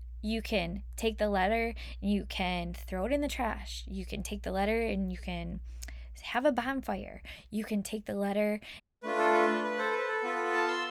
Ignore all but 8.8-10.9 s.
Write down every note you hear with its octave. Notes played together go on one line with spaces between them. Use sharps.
A3 D4 F4 B4
A4
B4
B4
A4 C5
B4
A4
B3 F4 A4 B4
F5 A5
C6 E6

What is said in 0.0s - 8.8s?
you can take the letter, you can throw it in the trash. You can take the letter and you can have a bonfire. You can take the letter